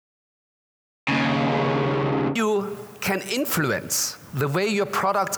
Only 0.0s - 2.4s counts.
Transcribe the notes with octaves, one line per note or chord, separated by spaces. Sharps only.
D#2 C#3